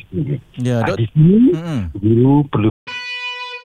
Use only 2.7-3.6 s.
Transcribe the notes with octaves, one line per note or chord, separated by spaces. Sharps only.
B4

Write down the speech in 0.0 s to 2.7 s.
ini. Ya, yeah, di sini mm-hmm. guru perlu